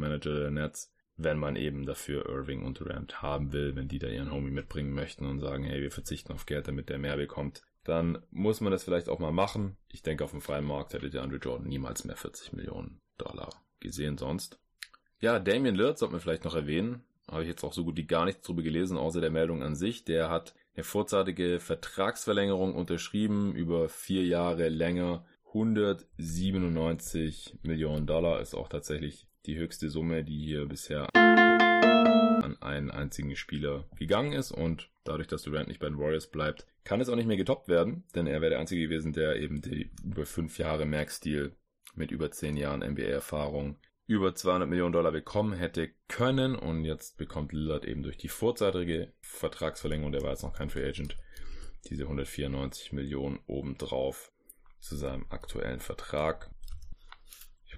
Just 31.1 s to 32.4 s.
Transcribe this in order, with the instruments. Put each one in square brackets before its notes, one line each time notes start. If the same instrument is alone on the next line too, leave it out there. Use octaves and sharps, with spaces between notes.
[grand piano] A3 [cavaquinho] F4
[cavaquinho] F4
[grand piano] A3
[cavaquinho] F4
[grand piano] A#3 [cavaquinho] E5
[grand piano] A3 [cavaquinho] E5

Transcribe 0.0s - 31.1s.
Manager der Nets, wenn man eben dafür Irving und Durant haben will, wenn die da ihren Homie mitbringen möchten und sagen, hey, wir verzichten auf Geld, damit der mehr bekommt, dann muss man das vielleicht auch mal machen. Ich denke, auf dem freien Markt hätte der Andrew Jordan niemals mehr 40 Millionen Dollar gesehen sonst. Ja, Damian Lillard sollte man vielleicht noch erwähnen. Habe ich jetzt auch so gut wie gar nichts drüber gelesen, außer der Meldung an sich. Der hat eine vorzeitige Vertragsverlängerung unterschrieben über vier Jahre länger. 197 Millionen Dollar ist auch tatsächlich die höchste Summe, die hier bisher